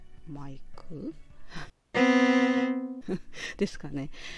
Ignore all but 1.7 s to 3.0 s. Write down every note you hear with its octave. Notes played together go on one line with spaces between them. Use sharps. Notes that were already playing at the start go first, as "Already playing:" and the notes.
B3 C4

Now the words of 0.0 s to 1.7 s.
マイク？